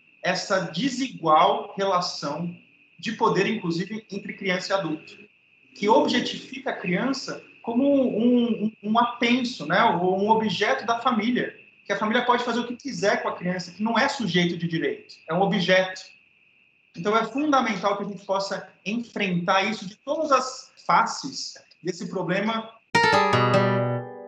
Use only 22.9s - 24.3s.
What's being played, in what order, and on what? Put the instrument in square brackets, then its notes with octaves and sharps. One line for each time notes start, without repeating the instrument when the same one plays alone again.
[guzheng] A#4
A4
G3 G#4
B2
G3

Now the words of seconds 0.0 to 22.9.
essa desigual relação de poder, inclusive, entre criança e adulto, que objetifica a criança como um, um, um apenso, né, ou um objeto da família, que a família pode fazer o que quiser com a criança, que não é sujeito de direito, é um objeto. Então é fundamental que a gente possa enfrentar isso de todas as faces desse problema